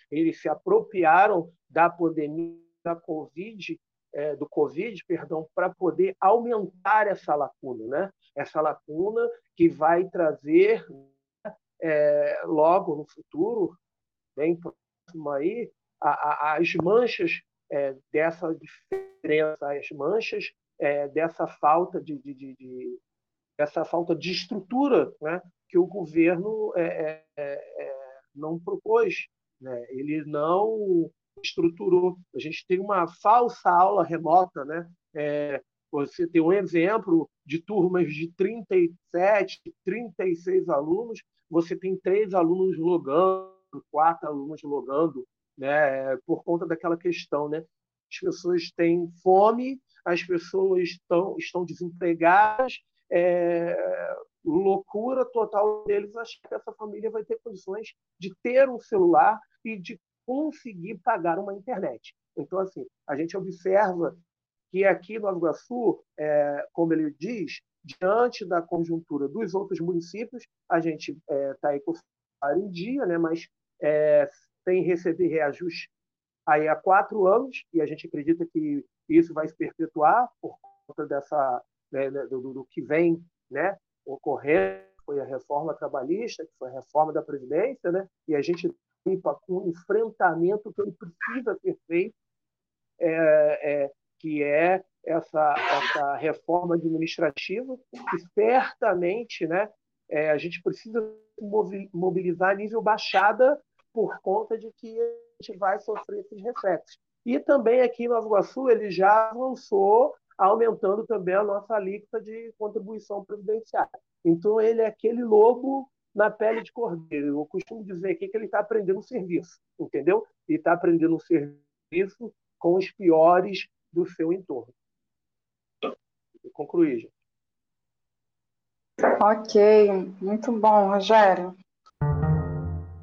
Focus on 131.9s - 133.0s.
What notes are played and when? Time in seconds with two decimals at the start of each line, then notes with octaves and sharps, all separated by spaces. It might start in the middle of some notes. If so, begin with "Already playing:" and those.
132.01 D3
132.12 F2
132.22 D#3
132.33 F2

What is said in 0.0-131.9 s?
eles se apropriaram da pandemia da Covid, é, do Covid, perdão, para poder aumentar essa lacuna, né? Essa lacuna que vai trazer é, logo no futuro, bem próximo aí, a, a, as manchas é, dessa diferença, as manchas é, dessa falta de, de, de, de, dessa falta de estrutura né, que o governo é, é, não propôs, né? ele não estruturou. A gente tem uma falsa aula remota, né? É, você tem um exemplo de turmas de 37, 36 alunos, você tem três alunos logando, quatro alunos logando, né, por conta daquela questão, né? As pessoas têm fome, as pessoas estão, estão desempregadas, é, loucura total deles achar que essa família vai ter condições de ter um celular e de conseguir pagar uma internet. Então, assim, a gente observa que aqui no Iguaçu, é, como ele diz, diante da conjuntura dos outros municípios, a gente está é, tá aí com o em dia, né, mas é, tem receber reajuste aí há quatro anos, e a gente acredita que isso vai se perpetuar por conta dessa, né, né do, do, que vem né, ocorrendo, foi a reforma trabalhista, que foi a reforma da Previdência, né, e a gente limpa com um enfrentamento que ele precisa ser feito, é, é, que é essa, essa reforma administrativa, que certamente né, é, a gente precisa mobilizar a nível baixada por conta de que a gente vai sofrer esses reflexos. E também aqui em Nova Iguaçu ele já avançou, aumentando também a nossa alíquota de contribuição previdenciária. Então ele é aquele lobo na pele de cordeiro. Eu costumo dizer aqui que ele está aprendendo um serviço, entendeu? E está aprendendo um serviço com os piores do seu entorno. Concluí, gente. Ok, muito bom, Rogério.